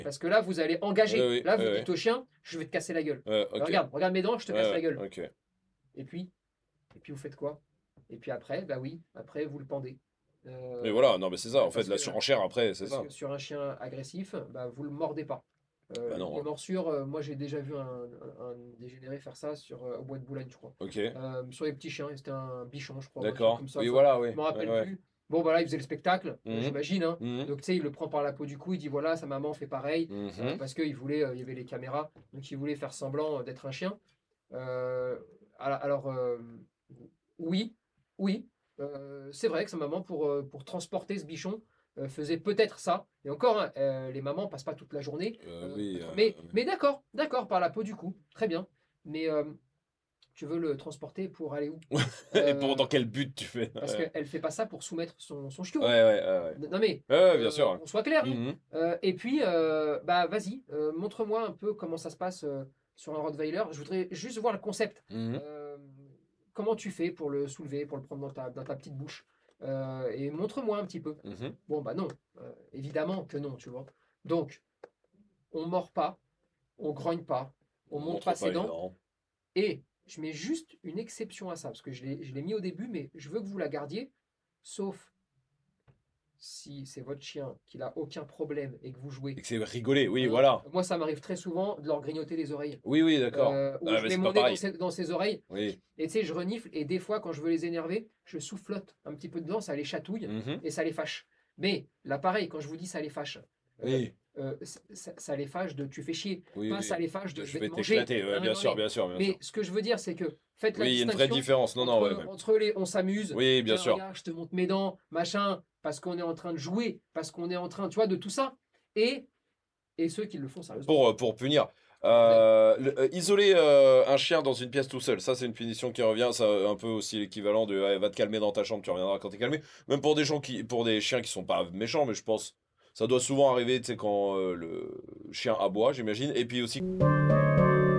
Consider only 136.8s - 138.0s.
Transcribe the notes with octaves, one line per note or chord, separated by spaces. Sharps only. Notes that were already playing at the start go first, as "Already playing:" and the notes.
Already playing: F#3
D3 C5 D5
A3 C#5 D#5
F#3 C5 D5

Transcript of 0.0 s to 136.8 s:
Parce que là, vous allez engager. Oui, là, vous oui, dites au chien, je vais te casser la gueule. Regarde, regarde mes dents, je te casse la gueule. Et puis, et puis vous faites quoi? Et puis après, bah oui, après vous le pendez. Euh, Mais voilà, non, mais c'est ça. En fait, la surenchère après, c'est ça. que sur un chien agressif, bah, vous le mordez pas. Euh, Bah non, les hein. morsures, euh, moi j'ai déjà vu un, un- un dégénéré faire ça sur euh, au bois de Boulogne, je crois. Euh, sur les petits chiens, c'était un bichon, je crois. D'accord. comme ça. Oui, Enfin, voilà, oui. Je me rappelle Ouais, ouais. plus. Bon, voilà, il faisait le spectacle, Mhm. j'imagine. hein. Mhm. Donc, tu sais, il le prend par la peau du cou, il dit voilà, sa maman fait pareil. Mhm. Euh, parce qu'il voulait, euh, il y avait les caméras, donc il voulait faire semblant euh, d'être un chien. Euh, alors, euh, oui, oui, euh, c'est vrai que sa maman, pour, euh, pour transporter ce bichon, euh, faisait peut-être ça. Et encore, hein, euh, les mamans passent pas toute la journée. Euh, oui. mais mais d'accord, d'accord, par la peau du cou, très bien. Mais tu veux le transporter pour aller où? Et pour dans quel but tu fais? Parce ouais. qu'elle fait pas ça pour soumettre son, son chiot. Ouais, ouais, ouais. ouais. Non mais, Ouais, bien sûr. on soit clair. hein. Mhm. Et puis, bah vas-y, montre-moi un peu comment ça se passe sur un Rottweiler. Je voudrais juste voir le concept. Mhm. Euh, comment tu fais pour le soulever, pour le prendre dans ta, dans ta petite bouche? Euh, Et montre-moi un petit peu. Mhm. Bon, bah non, Euh, évidemment que non, tu vois. Donc, on mord pas, on grogne pas, on montre pas ses dents. Et je mets juste une exception à ça, parce que je l'ai mis au début, mais je veux que vous la gardiez, sauf si c'est votre chien qui n'a aucun problème et que vous jouez. Et que c'est rigolé, oui, Euh, voilà. Moi, ça m'arrive très souvent de leur grignoter les oreilles. Oui, oui, d'accord. Euh, où Ah, je mets mon nez dans ses, dans ses oreilles Oui. et tu sais, je renifle. Et des fois, quand je veux les énerver, je soufflote un petit peu dedans, ça les chatouille Mhm. et ça les fâche. Mais là, pareil, quand je vous dis ça les fâche, euh, Oui, euh, ça, ça- les fâche de tu fais chier, oui, pas oui. ça les fâche de je, Je vais t'éclater, ouais, Non, bien non, sûr, bien sûr, bien Mais sûr. ce que je veux dire, c'est que faites la Oui, il y a une vraie différence. Non, non, entre, ouais, ouais. entre les on s'amuse, Oui, bien sûr. regarde, je te montre mes dents, machin, parce qu'on est en train de jouer, parce qu'on est en train, tu vois, de tout ça. Et, et ceux qui le font sérieusement. Pour, euh, pour punir. Euh, le- euh, isoler euh, un chien dans une pièce tout seul, ça c'est une punition qui revient, ça un peu aussi l'équivalent de va te calmer dans ta chambre, tu reviendras quand t'es calmé. Même pour des gens qui, pour des chiens qui sont pas méchants, mais je pense Ça doit souvent arriver, tu sais, quand euh, le chien aboie, j'imagine, et puis aussi